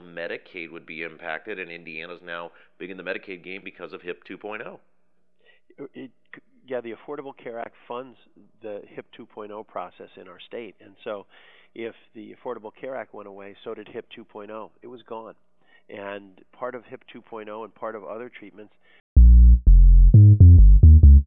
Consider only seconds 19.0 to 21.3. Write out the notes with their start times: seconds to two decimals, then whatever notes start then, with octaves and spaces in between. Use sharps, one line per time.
19.17 A#1
19.67 F1
20.14 G#2
20.40 F2
20.58 G1
20.83 D#2
21.03 C#2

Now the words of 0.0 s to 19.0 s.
Medicaid would be impacted, and Indiana's now big in the Medicaid game because of HIP 2.0. It, yeah, the Affordable Care Act funds the HIP 2.0 process in our state, and so if the Affordable Care Act went away, so did HIP 2.0. It was gone, and part of HIP 2.0 and part of other treatments,